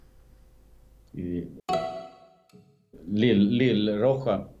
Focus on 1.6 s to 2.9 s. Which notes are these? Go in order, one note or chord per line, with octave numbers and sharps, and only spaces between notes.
F#4 E5